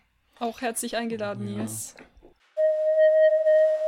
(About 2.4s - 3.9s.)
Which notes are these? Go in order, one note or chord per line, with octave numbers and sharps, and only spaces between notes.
D#5
D#5